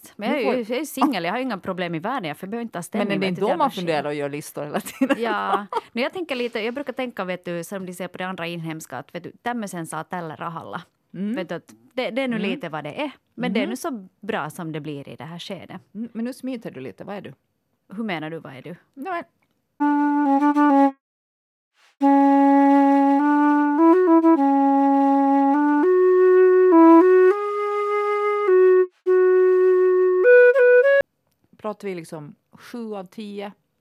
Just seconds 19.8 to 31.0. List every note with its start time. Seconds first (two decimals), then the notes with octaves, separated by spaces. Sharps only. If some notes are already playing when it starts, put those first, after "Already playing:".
Already playing: D4
20.25 C#4
20.40 D4
20.54 D4
20.70 C#4
22.01 C#4
23.19 D4
23.78 E4
23.93 F#4
24.07 E4
24.22 E4
24.36 C#4
25.54 D4
25.83 F#4
26.72 E4
27.01 F#4
27.31 G#4
28.47 F#4
29.06 F#4
30.24 B4
30.54 C#5
30.58 B4
30.83 C#5